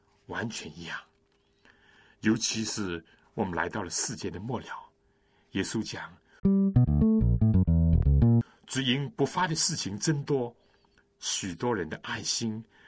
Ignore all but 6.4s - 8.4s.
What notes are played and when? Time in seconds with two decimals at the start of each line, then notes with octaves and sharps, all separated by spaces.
6.45 G3
6.76 B2
6.87 D2
7.01 A3
7.21 A#1
7.41 A2
7.54 F#2
7.67 E2
7.93 D#1
8.05 C#2
8.22 A#2